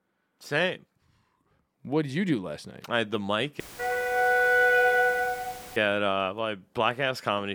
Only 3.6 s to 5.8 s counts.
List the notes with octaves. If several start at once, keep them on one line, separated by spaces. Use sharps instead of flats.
B4 F#5